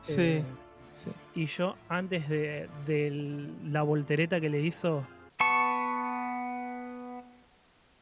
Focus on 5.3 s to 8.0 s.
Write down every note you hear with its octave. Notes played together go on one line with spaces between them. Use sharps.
B3 A5 C#6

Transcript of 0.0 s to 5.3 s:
Sí, Eh, sí. y yo, antes de, de la voltereta que le hizo